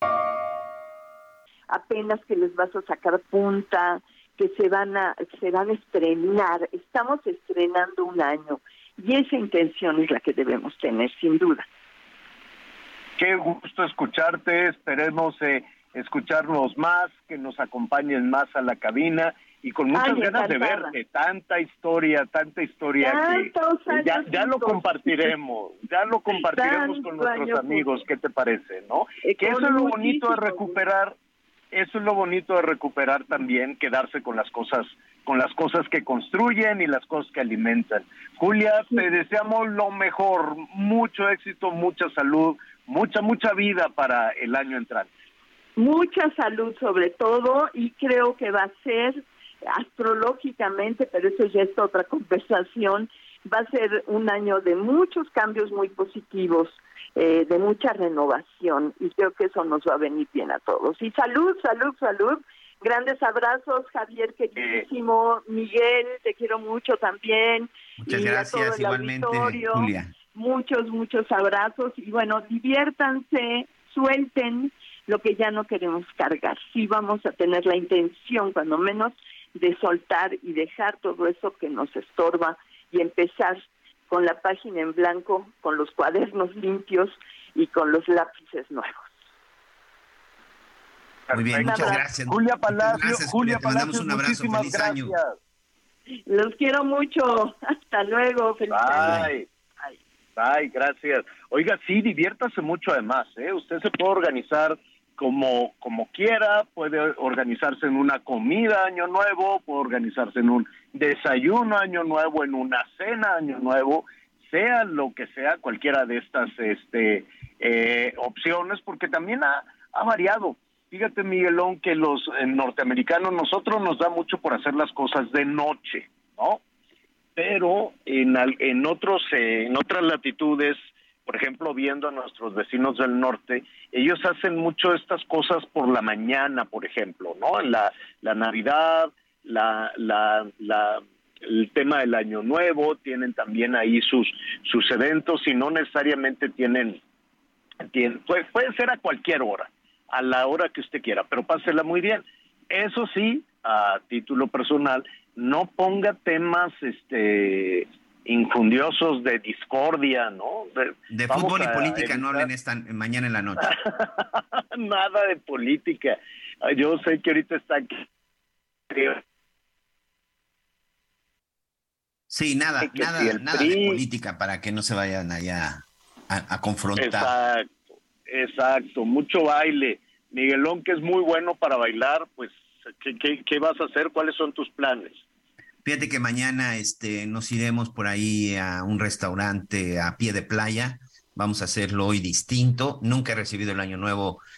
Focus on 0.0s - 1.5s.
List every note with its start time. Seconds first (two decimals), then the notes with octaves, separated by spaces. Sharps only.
0.02 D#5 F5 C#6 D6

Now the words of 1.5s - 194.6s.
apenas que les vas a sacar punta, que se van a se van a estrenar. Estamos estrenando un año y esa intención es la que debemos tener sin duda. Qué gusto escucharte, esperemos eh, escucharnos más, que nos acompañen más a la cabina y con muchas Ay, ganas de verte, tanta historia, tanta historia que ya, ya lo compartiremos, ya lo compartiremos con nuestros amigos, ¿qué te parece, no? Eh, que eso es lo bonito de recuperar, eso es lo bonito de recuperar también, quedarse con las cosas con las cosas que construyen y las cosas que alimentan. Julia, te deseamos lo mejor, mucho éxito, mucha salud, mucha, mucha vida para el año entrante. Mucha salud sobre todo y creo que va a ser astrológicamente, pero eso ya es otra conversación, va a ser un año de muchos cambios muy positivos, eh, de mucha renovación y creo que eso nos va a venir bien a todos. Y salud, salud, salud. Grandes abrazos, Javier queridísimo, Miguel, te quiero mucho también. Muchas y a gracias, todo el igualmente, auditorio. Julia. Muchos, muchos abrazos y bueno, diviértanse, suelten lo que ya no queremos cargar. Sí vamos a tener la intención, cuando menos, de soltar y dejar todo eso que nos estorba y empezar con la página en blanco, con los cuadernos limpios y con los lápices nuevos. Muy bien, Perfecto. muchas gracias. Julia Palacio, gracias, Julia Te mandamos Palacios, un abrazo, muchísimas feliz año. Los quiero mucho. Hasta luego. Feliz año. Bye. Ay, gracias. Oiga, sí, diviértase mucho además, ¿eh? Usted se puede organizar como, como quiera, puede organizarse en una comida año nuevo, puede organizarse en un desayuno año nuevo, en una cena año nuevo, sea lo que sea, cualquiera de estas este, eh, opciones, porque también ha, ha variado. Fíjate, Miguelón, que los eh, norteamericanos, nosotros nos da mucho por hacer las cosas de noche, ¿no? pero en, en otros eh, en otras latitudes por ejemplo viendo a nuestros vecinos del norte ellos hacen mucho estas cosas por la mañana por ejemplo no la la navidad la la la el tema del año nuevo tienen también ahí sus sus eventos y no necesariamente tienen tienen puede, puede ser a cualquier hora a la hora que usted quiera pero pásela muy bien. Eso sí a título personal no ponga temas este infundiosos de discordia, ¿no? De fútbol y política no hablen esta mañana en la noche. nada de política. Yo sé que ahorita está aquí. Sí, nada, Que nada, si nada de política para que no se vayan allá a, a confrontar. Exacto, exacto, mucho baile. Miguelón, que es muy bueno para bailar, pues, ¿qué, qué, qué vas a hacer? ¿Cuáles son tus planes? Fíjate que mañana este, nos iremos por ahí a un restaurante a pie de playa. Vamos a hacerlo hoy distinto. Nunca he recibido el año nuevo